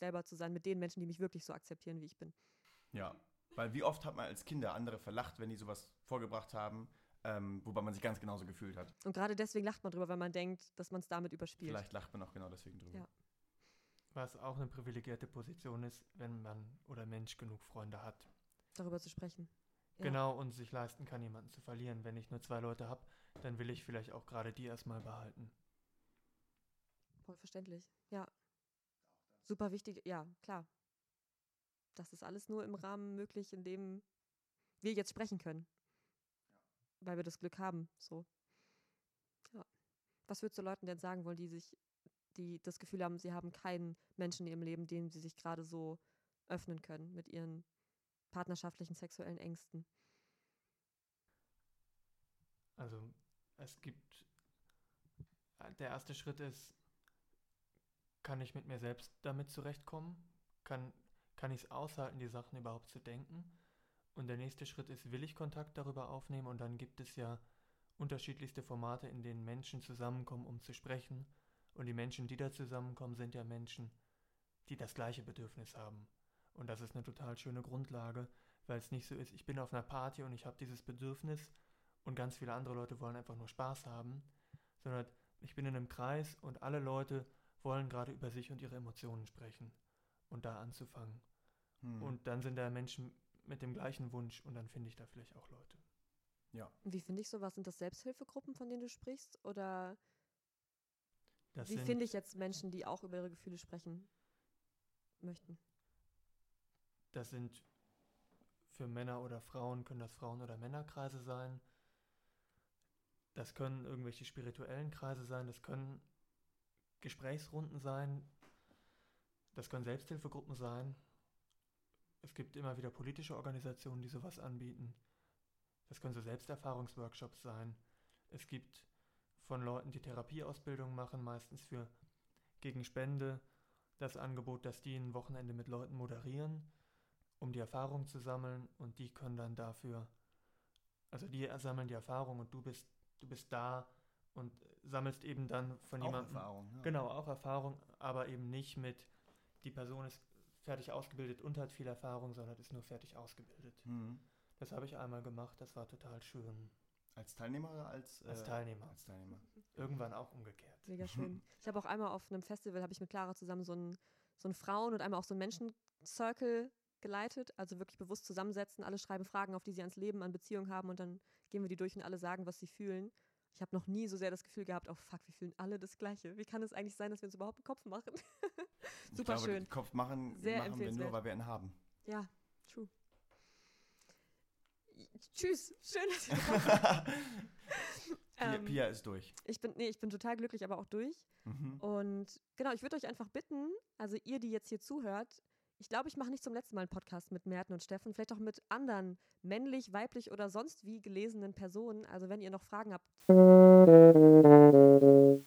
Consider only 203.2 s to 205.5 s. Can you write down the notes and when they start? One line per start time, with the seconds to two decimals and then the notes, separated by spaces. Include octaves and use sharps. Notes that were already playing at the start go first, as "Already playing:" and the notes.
203.29 F#3
203.87 E3
204.14 D#3
204.43 D3
204.72 C#3
205.01 C#3